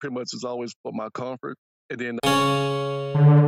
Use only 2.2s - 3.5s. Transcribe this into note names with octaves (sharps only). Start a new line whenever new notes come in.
C#3 C#4
D3